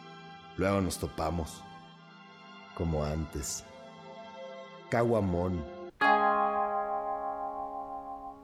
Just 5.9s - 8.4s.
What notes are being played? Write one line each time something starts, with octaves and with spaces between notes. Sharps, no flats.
G#3 C#4 G#4 F5 G5 G#5 C6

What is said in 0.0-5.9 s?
Luego nos topamos, como antes. Caguamón,